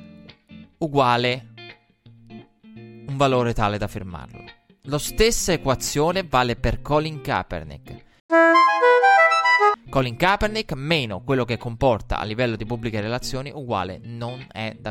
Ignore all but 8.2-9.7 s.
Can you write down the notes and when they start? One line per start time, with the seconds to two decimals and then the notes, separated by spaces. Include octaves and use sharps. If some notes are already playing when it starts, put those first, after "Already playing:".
8.31 E4
8.54 C6
8.68 G#5
8.82 B4
9.03 G5
9.17 E5
9.31 E6
9.44 B5
9.60 G#4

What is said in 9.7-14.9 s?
Colin Kaepernick meno quello che comporta a livello di pubbliche relazioni uguale non è da